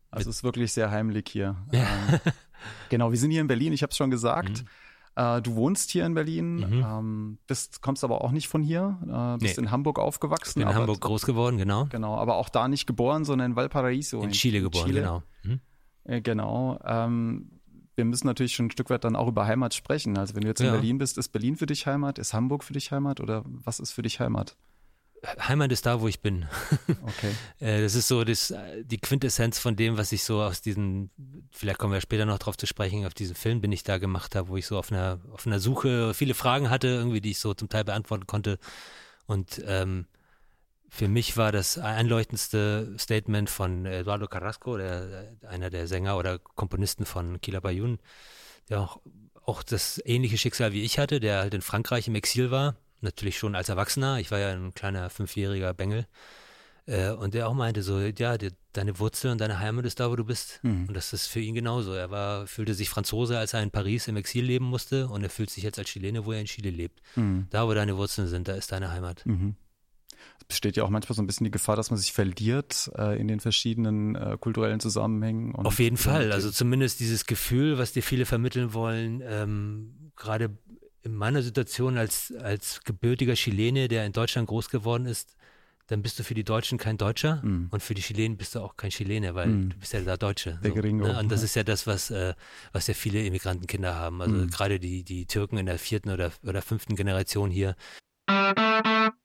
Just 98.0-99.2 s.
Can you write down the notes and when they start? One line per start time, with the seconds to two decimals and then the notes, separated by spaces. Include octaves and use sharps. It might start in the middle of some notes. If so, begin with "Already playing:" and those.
98.29 G3
98.58 A3
98.85 A3